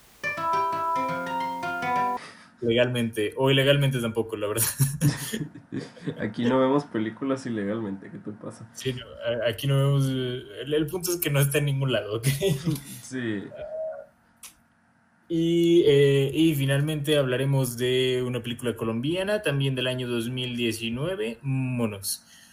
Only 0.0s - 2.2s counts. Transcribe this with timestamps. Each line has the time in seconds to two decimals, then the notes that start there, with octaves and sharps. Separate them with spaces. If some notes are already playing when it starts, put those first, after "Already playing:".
0.24 D5
0.37 E4
0.53 G4
0.72 E4
0.95 C4
1.08 F3
1.26 A#5
1.40 C6
1.63 F4
1.82 B3
1.96 G3